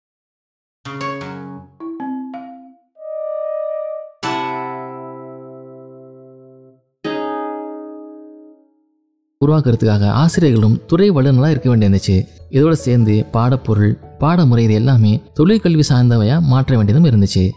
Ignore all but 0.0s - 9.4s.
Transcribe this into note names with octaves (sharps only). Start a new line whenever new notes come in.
C#3
C#5
F#2
E4
C4
F5
D5 D#5
C3 E4 F#5 A5
C#4 D#4 G#4